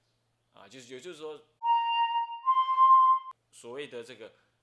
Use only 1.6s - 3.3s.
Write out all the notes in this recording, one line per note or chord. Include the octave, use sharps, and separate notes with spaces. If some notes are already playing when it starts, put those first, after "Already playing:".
A#5
C6